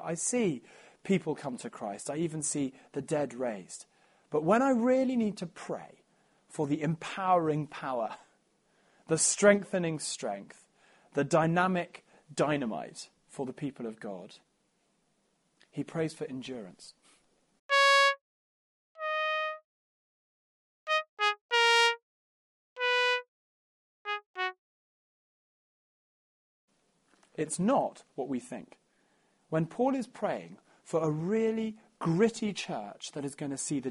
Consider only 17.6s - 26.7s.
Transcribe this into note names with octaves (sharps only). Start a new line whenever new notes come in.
C#5
D#5
D#5
G#4
A#4
B4
G#4
F#4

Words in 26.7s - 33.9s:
It's not what we think. When Paul is praying for a really gritty church that is going to see the